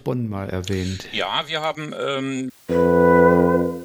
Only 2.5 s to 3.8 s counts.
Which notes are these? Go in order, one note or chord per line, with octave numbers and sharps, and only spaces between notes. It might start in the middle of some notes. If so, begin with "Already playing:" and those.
F2 B4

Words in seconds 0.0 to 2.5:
Bonn mal erwähnt erwähnt. Ja, wir haben ähm,